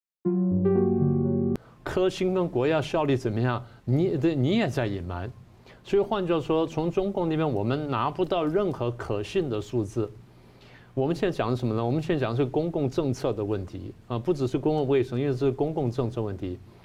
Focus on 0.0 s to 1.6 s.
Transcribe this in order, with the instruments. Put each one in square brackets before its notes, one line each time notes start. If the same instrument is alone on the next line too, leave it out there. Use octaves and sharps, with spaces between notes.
[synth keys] F#3 F4
G2
G4
A#3 F#4
D3
F#3